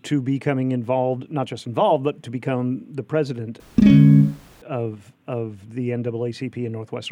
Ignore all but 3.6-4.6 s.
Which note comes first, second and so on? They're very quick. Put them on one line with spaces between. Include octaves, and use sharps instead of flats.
A#3 G#3 C#4 D3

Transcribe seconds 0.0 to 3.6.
to becoming involved, not just involved, but to become the president